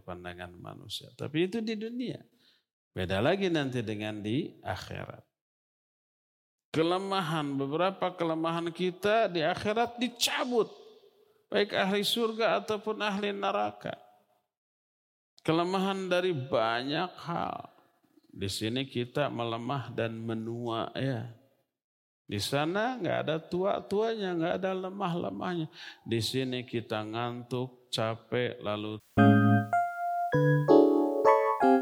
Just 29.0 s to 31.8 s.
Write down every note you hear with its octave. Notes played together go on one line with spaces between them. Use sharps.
A2 G#3 C#4 F5 D#6 G6
F5
D3 B4 G#6
D4 E4 F#4 G#4 A4 C#5
A4 C#5 D#5 A5 B5 C#6
C4 G4 F5 G#5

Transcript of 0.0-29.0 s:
pandangan manusia. Tapi itu di dunia. Beda lagi nanti dengan di akhirat. Kelemahan, beberapa kelemahan kita di akhirat dicabut. Baik ahli surga ataupun ahli neraka. Kelemahan dari banyak hal. Di sini kita melemah dan menua ya. Di sana nggak ada tua-tuanya, nggak ada lemah-lemahnya. Di sini kita ngantuk, capek, lalu